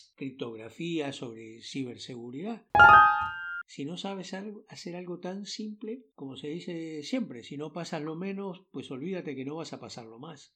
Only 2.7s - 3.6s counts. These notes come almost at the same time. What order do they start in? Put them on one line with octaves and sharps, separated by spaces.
G#5 F6 A5 D#6 G6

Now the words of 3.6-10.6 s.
Si no sabes hacer algo tan simple, como se dice siempre, si no pasas lo menos, pues olvídate que no vas a pasar lo más.